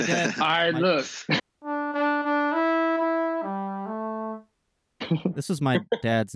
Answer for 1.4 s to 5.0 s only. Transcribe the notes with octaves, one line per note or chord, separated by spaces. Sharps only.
D4
D4
D4
E4
E4
G3
A3